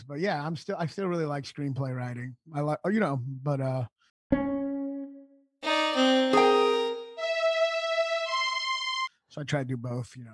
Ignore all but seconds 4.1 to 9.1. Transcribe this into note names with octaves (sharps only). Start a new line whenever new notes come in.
C#4
D#4 D5
C4
G#4 A#4 G5
E5
C6